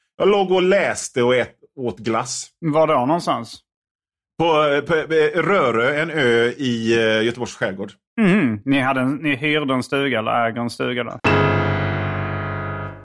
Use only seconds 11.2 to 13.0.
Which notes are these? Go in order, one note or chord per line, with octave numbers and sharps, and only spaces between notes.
G1 G#2 C#3 G#4 E7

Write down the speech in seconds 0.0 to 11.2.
Jag låg och läste och ät, åt glass. Var då någonstans? På, på, Rörö, en ö i eh, Göteborgs skärgård. Mhm. Ni, hade en, ni hyrde en stuga eller äger en stuga där?